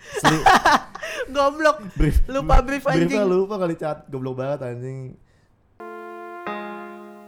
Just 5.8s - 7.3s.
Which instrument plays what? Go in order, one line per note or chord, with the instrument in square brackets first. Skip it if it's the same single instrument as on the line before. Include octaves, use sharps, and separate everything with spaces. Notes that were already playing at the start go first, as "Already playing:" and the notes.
Already playing: [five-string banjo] A3 [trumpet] F4
[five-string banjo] G#3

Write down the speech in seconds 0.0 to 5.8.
seli- goblok. Brief lupa brief briefnya anjing. lupa kali cat goblok banget anjing.